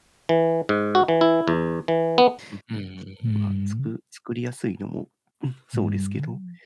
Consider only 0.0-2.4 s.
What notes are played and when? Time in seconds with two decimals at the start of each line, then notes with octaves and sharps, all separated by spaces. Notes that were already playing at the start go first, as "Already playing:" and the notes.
0.29 E3
0.69 G#2
0.95 F#4
1.08 E3
1.21 E4
1.48 E2
1.88 E3
2.18 B3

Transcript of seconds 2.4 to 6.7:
うん。まあうん作作りやすいのもうんそうですけど、ん。